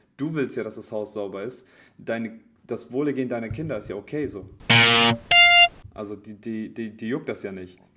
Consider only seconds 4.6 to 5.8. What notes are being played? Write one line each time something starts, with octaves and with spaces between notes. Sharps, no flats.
A#2
F5